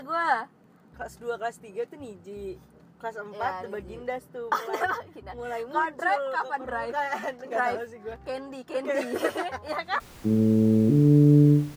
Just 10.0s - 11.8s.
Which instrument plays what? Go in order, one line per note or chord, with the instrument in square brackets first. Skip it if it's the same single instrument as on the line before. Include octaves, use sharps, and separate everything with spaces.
[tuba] A2
D3